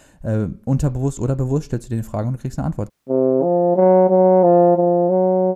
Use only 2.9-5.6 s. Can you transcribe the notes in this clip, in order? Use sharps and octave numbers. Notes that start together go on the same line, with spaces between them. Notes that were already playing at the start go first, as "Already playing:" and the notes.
C3
F3
F#3
F#3
F3
F3
F#3